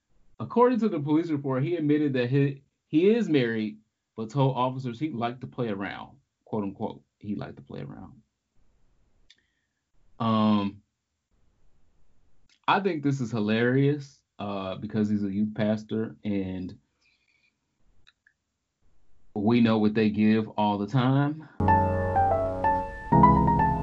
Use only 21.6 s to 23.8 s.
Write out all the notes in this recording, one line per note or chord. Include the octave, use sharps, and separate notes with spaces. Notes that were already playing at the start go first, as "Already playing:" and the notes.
Already playing: F#2 D#3 G#3
A5
G5
E5
A5
C#2 C3 E3 G#3 A#5
B5
A#5
A#5
A5